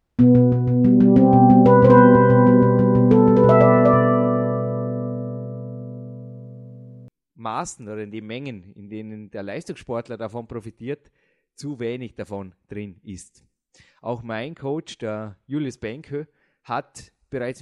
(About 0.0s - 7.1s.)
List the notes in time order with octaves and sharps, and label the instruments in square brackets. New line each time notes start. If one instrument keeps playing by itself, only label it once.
[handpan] B2 B3
B2
B2
B2
G3
G3
G3 C4
B2
G3
B2 B4
B2 C5
B4
G3
B2
B2
G3
B2
G3
B2
G3 A4
G3
B4
B2
E5
B2 D5
G3
D5
B2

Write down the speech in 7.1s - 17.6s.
Maßen oder in den Mengen, in denen der Leistungssportler davon profitiert, zu wenig davon drin ist. Auch mein Coach, der Julius Benke, hat bereits